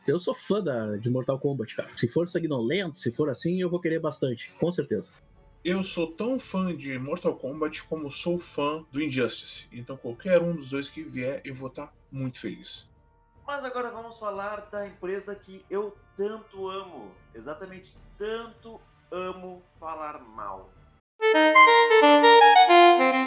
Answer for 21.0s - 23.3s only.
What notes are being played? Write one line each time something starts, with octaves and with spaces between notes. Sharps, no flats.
A4
D#4
C6
A#4
A4
D4
A#4
G#5
F#5
F4
C4
C4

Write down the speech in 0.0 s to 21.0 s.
Eu sou fã da, de Mortal Kombat, cara. Se for sanguinolento, se for assim, eu vou querer bastante, com certeza. Eu sou tão fã de Mortal Kombat como sou fã do Injustice. Então qualquer um dos dois que vier, eu vou estar muito feliz. Mas agora vamos falar da empresa que eu tanto amo. Exatamente tanto amo falar mal.